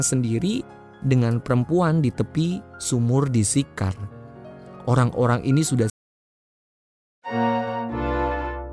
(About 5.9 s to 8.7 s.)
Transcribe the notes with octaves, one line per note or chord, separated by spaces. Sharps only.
A#2 A#3 C#5 F#5 A#5
C2 D4 F4 A4 B4 A5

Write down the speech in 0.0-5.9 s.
sendiri dengan perempuan di tepi sumur di Sikar. Orang-orang ini sudah